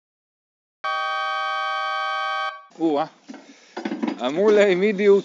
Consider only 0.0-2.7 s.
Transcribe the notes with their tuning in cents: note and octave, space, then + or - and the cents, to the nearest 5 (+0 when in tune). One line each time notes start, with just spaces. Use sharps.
D#5 +0 G5 -5 C#6 +35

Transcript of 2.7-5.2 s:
אמרו לי